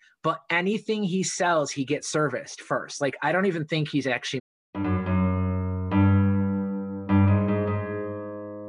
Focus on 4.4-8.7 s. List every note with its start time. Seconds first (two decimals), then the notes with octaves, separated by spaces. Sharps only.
4.75 G2
4.84 F#2
5.06 F#2
5.91 G2
7.09 G2
7.27 G#2
7.48 G#2
7.67 G#2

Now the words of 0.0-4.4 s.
but anything he sells he gets serviced first like i don't even think he's actually